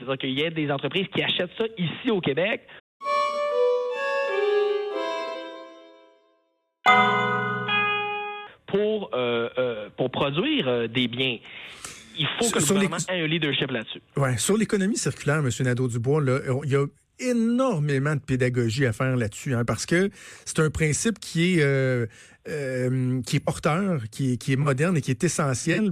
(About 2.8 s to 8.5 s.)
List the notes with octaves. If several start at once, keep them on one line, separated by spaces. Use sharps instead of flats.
D5 C#6
B4
C#5 A5
G4 G#4
E4 C5
B1 G#3 B4 F#5 D#6
G#4